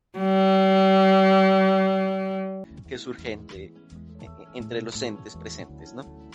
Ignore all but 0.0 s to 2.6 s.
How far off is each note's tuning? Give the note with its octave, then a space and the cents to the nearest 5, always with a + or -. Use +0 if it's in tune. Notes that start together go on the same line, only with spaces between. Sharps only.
G3 -40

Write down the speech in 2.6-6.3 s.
que surge entre, eh, entre los entes presentes, ¿no?